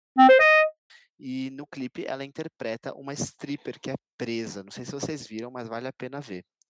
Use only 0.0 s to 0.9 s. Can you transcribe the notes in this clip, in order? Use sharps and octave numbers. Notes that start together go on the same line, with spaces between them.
C4
C5
D#5